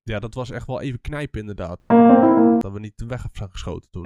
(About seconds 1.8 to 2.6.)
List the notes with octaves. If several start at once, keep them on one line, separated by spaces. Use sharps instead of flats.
A#3
C4
E4
A#3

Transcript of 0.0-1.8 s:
Ja, dat was echt wel even knijpen inderdaad.